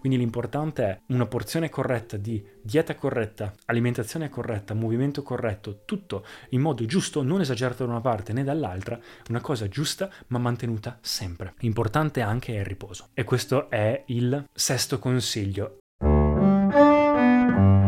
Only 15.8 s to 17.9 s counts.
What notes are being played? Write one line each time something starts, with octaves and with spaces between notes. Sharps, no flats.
D2
G3
D4
B3
G2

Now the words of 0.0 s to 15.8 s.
Quindi l'importante è una porzione corretta di dieta corretta, alimentazione corretta, movimento corretto, tutto in modo giusto, non esagerato da una parte né dall'altra, una cosa giusta ma mantenuta sempre. L'importante anche è il riposo. E questo è il sesto consiglio.